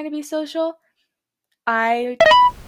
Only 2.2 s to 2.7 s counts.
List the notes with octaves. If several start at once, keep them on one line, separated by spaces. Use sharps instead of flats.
E5
D#5
B5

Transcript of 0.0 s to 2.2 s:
to be social, I